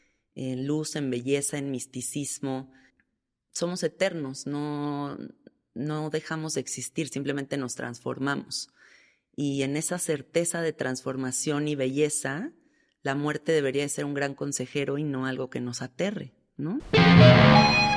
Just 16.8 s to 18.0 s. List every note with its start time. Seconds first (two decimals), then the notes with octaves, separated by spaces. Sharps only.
16.94 F3 A4
17.17 B2 D#5
17.33 D2
17.55 G#5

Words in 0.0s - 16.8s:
en luz, en belleza, en misticismo. Somos eternos, no, no dejamos de existir, simplemente nos transformamos. Y en esa certeza de transformación y belleza, la muerte debería de ser un gran consejero y no algo que nos aterre, ¿no?